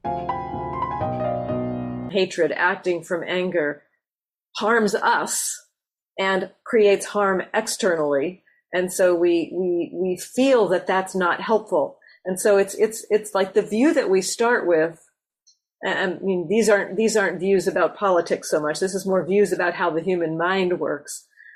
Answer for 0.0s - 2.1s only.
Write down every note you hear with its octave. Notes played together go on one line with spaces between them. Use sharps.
D2 C3 F3 F5 G#5
G5 B5
D2 C3 F3
C6
B5
G#5
B1 B2 D#5 G5
D#5
D5 F5
B1 B2 D#5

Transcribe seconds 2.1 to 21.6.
hatred, acting from anger harms us and creates harm externally. And so we, we, we feel that that's not helpful. And so it's, it's, it's like the view that we start with. I mean, these aren't, these aren't views about politics so much. This is more views about how the human mind works.